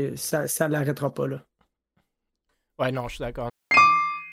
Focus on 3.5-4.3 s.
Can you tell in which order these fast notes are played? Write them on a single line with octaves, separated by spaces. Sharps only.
C7 D#7 D6